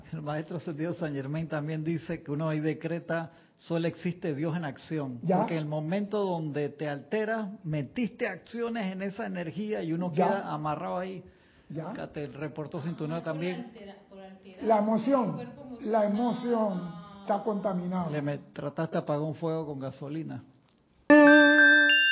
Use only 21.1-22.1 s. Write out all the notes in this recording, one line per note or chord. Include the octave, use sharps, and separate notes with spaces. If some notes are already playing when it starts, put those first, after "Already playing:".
Already playing: D4 A6
G6
G6
F7